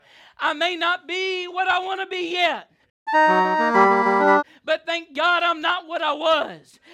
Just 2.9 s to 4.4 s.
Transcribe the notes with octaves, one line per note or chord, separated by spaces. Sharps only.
A5
D#4 A#5
F#3
D#4
A#3
G3 B5
A#3
G3
D4
B5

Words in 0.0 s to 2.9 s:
I may not be what I want to be yet,